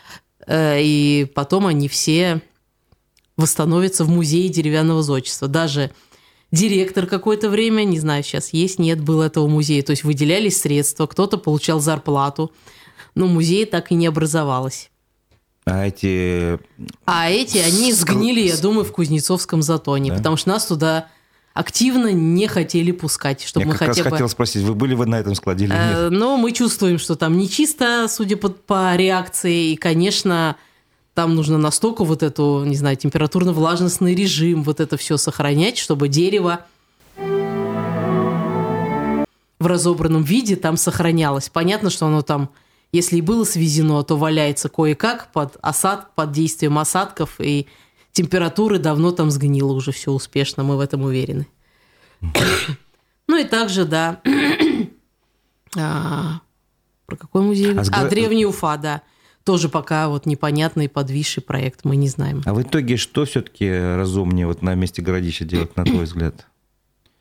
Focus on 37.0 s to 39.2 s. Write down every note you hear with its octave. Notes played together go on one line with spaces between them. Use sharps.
A2 E3 B3 G4
E4
F#4
A4
D2 D3 A3 D4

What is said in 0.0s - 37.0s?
э, и потом они все восстановятся в музее деревянного зодчества. Даже директор какое-то время, не знаю, сейчас есть, нет, был этого музея. То есть выделялись средства, кто-то получал зарплату, но музей так и не образовалось. А эти... А эти, они сгнили, я думаю, в Кузнецовском затоне, да? потому что нас туда активно не хотели пускать, чтобы я мы как хотя раз бы... хотел спросить, вы были вы на этом складе или нет? Э, но мы чувствуем, что там нечисто, судя по, по реакции, и, конечно, там нужно настолько вот эту, не знаю, температурно-влажностный режим, вот это все сохранять, чтобы дерево